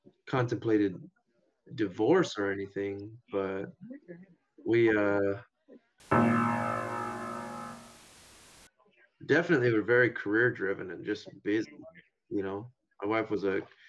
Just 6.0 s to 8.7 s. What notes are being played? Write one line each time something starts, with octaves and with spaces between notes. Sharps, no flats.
G#1 A#2